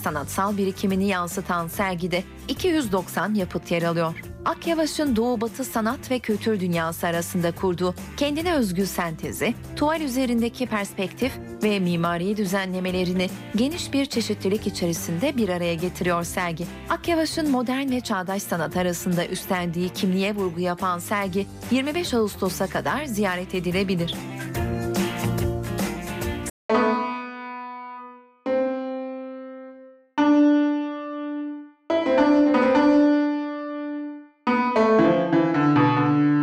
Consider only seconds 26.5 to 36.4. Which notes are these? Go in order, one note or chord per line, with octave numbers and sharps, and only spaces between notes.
A3
B3
C4
D4
E4
C4
D4
C4
B3
C4
D4
B3
A3
E3
F3
E3
D3
B2
D3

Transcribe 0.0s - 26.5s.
sanatsal birikimini yansıtan sergide 290 yapıt yer alıyor. Akyavaş'ın Doğu Batı sanat ve kültür dünyası arasında kurduğu kendine özgü sentezi, tuval üzerindeki perspektif ve mimari düzenlemelerini geniş bir çeşitlilik içerisinde bir araya getiriyor sergi. Akyavaş'ın modern ve çağdaş sanat arasında üstlendiği kimliğe vurgu yapan sergi 25 Ağustos'a kadar ziyaret edilebilir.